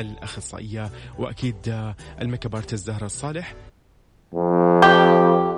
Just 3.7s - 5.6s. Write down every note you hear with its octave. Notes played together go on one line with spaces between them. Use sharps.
F2
G4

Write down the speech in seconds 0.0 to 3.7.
الأخصائية وأكيد آه، ال makeup artist زهرة الصالح.